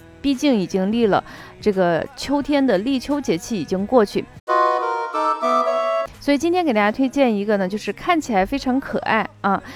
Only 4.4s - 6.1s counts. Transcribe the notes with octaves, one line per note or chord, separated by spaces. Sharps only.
F4 F#4 B4 D#5
A#4
D#4 A4 D6 E6
B3 E5 D6
C#5 E5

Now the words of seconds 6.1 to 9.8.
所以今天给大家推荐一个呢，就是看起来非常可爱啊，